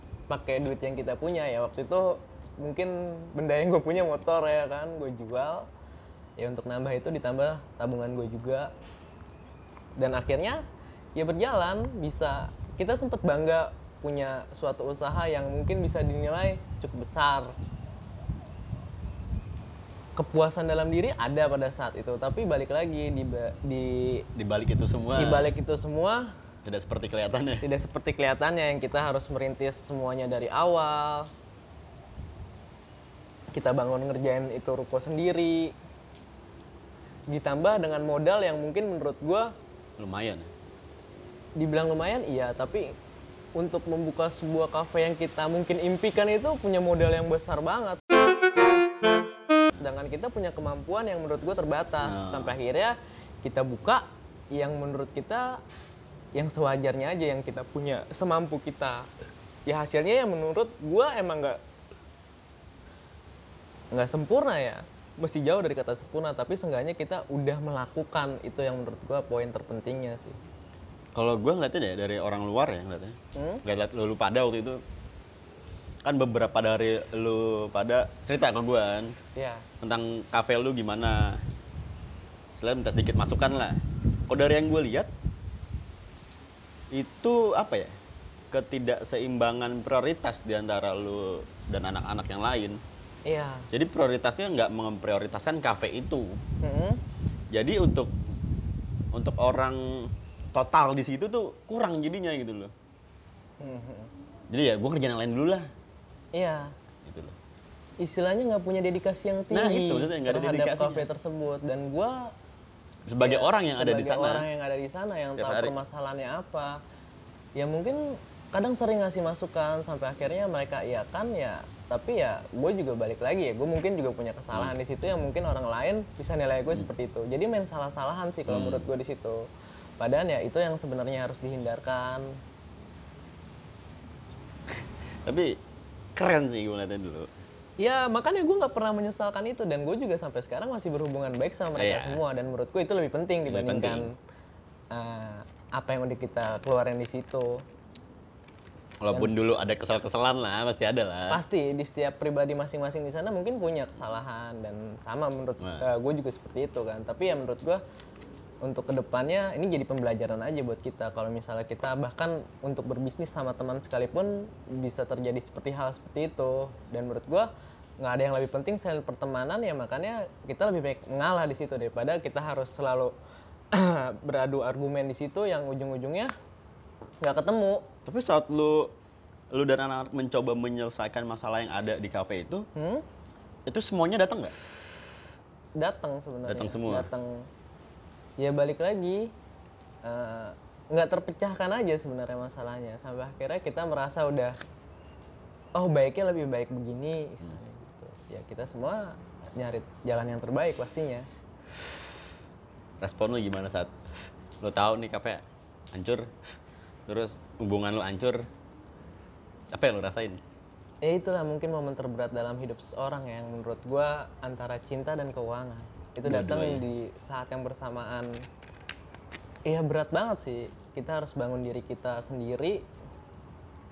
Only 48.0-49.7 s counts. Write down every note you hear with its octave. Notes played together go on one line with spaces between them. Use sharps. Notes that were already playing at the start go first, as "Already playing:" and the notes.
A3 C4 F4
F#4
F#4
F#3 A#3 F4
F3 A3
D#4